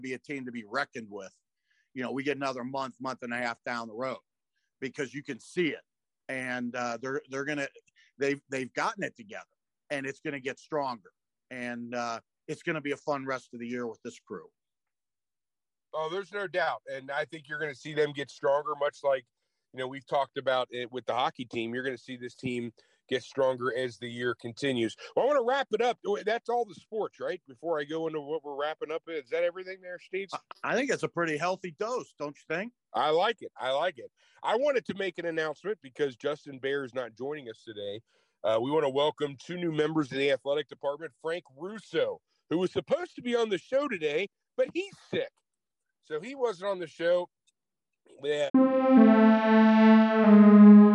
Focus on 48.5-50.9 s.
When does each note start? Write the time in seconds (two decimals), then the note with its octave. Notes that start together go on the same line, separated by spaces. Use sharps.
48.54 C4
48.97 A3
50.23 G#3